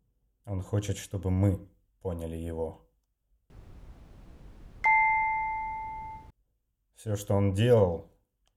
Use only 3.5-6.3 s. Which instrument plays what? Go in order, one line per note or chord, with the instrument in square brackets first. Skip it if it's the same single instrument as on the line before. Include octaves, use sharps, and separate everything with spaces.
[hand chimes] A5 C7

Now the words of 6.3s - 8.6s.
Все, что он делал,